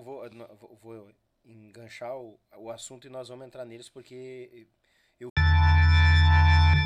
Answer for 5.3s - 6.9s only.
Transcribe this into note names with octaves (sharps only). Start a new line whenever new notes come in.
E2 D3 A5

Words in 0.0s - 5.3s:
vou, eu vou enganchar o, o assunto e nós vamos entrar neles, porque eu